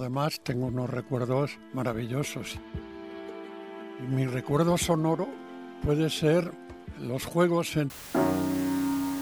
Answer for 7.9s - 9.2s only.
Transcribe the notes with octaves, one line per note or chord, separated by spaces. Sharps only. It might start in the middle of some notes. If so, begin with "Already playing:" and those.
F#2 D#3 F#3